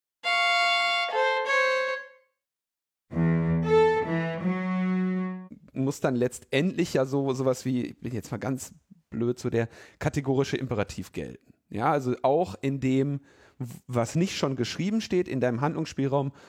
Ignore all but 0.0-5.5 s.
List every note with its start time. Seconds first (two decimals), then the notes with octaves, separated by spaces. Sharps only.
0.24 F5 C#6
1.10 A4 C5
1.46 C5 C#5
3.11 E2
3.64 A4
4.03 E3
4.43 F#3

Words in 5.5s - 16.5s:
muss dann letztendlich ja so sowas wie, ich bin jetzt mal ganz blöd, so der kategorische Imperativ gelten. Ja, also auch in dem, was nicht schon geschrieben steht, in deinem Handlungsspielraum